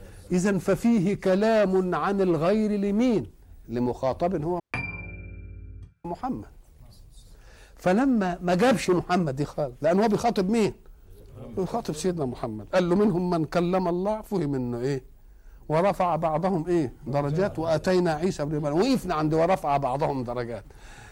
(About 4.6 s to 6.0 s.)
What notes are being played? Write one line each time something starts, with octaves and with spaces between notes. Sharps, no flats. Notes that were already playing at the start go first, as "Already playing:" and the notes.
G#1 F2 D7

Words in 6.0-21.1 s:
محمد. فلما ما جابش محمد دي خالص لأن هو بيخاطب مين؟ بيخاطب سيدنا محمد. قال له منهم من كلم الله فهم إنه إيه؟ ورفع بعضهم إيه؟ درجات. وأتينا عيسى ابن مريم. وقفنا عند ورفع بعضهم درجات.